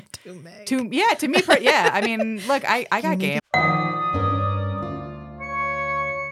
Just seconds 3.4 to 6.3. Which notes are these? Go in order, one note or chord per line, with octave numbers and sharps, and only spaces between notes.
D#3 F3 D5 F#5 D#6
G2 C#4 A#4
D2 F4
C#5 C#7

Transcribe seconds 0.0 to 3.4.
To Meg. to yeah, to me, per- yeah. I mean, look, I I Do you got need game.